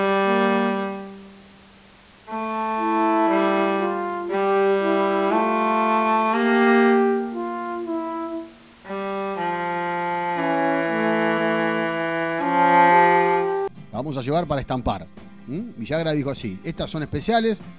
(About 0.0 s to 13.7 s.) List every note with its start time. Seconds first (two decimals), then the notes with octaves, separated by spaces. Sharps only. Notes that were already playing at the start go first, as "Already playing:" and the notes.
Already playing: G3
0.26 A#3
2.29 A3
2.79 E4
3.29 G3
3.80 F4
4.31 G3 G4
4.82 E4
5.31 A3 F4
6.33 A#3 G4
7.35 F4
7.85 E4
8.86 G3
9.38 F3
10.38 E3 C#4
10.89 A3
11.40 A3
12.41 F3 C#4
12.91 G4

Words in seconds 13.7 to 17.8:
la vamos a llevar para estampar. ¿Mm? Villagra dijo así: estas son especiales,